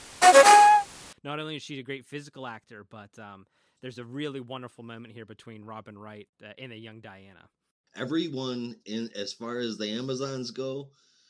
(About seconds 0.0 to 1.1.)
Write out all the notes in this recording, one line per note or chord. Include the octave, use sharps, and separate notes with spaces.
F#5
C#5
G#5